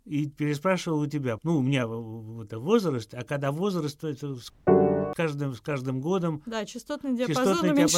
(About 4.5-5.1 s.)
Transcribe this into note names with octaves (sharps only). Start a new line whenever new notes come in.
F#2 D3 G3 D4 F#4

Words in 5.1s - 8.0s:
каждым, с каждым годом... Да, частотный диапазон частотный уменьшается.